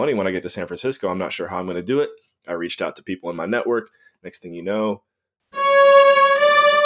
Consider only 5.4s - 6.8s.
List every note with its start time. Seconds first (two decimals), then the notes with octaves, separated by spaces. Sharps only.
5.56 C#5
6.39 D5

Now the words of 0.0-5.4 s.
money when I get to San Francisco. I'm not sure how I'm going to do it. I reached out to people in my network. Next thing you know,